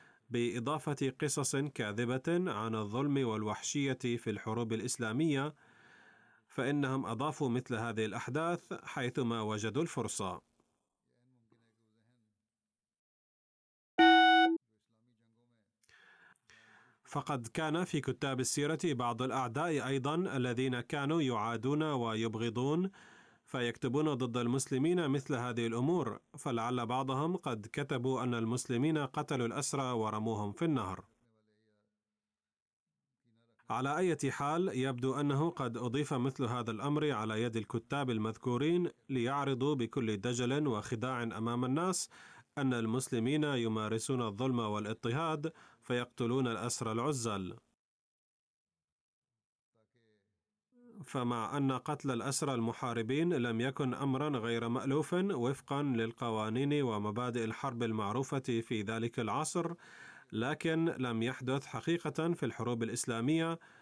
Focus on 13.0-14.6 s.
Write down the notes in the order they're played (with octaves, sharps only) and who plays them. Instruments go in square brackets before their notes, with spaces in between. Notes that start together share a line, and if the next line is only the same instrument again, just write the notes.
[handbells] E4 [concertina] F#5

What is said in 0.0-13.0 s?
بإضافة قصص كاذبة عن الظلم والوحشية في الحروب الإسلامية فإنهم أضافوا مثل هذه الأحداث حيثما وجدوا الفرصة.